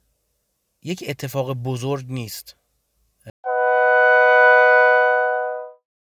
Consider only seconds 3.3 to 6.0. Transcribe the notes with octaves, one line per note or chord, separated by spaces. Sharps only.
B4 D#5 F#5